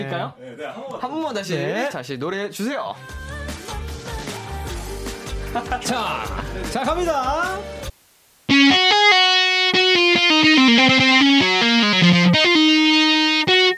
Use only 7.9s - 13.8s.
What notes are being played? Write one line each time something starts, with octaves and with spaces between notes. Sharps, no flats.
C#4
F#4
G#4
F#4
F#4
F4
F4
D#4
D#4
C4
A#3
C4
C4
C4
C#4
F#3
A#3
G#3
F#3
F3
F3
D#4
F4
D#4
F#4